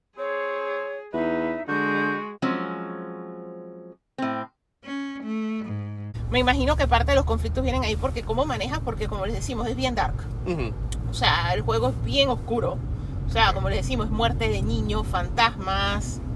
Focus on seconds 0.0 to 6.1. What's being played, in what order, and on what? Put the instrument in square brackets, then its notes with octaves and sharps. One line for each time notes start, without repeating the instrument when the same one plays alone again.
[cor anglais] C4 [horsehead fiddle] G#4 [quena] C#5
[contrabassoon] E2 [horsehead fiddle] D#4 [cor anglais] B4 [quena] E5
[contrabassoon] D3 [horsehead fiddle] G#3 [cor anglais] F#4 [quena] G6
[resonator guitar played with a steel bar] F3 F#3 G#3 C4 C#4
A2 C4
[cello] C#4
A3
G#2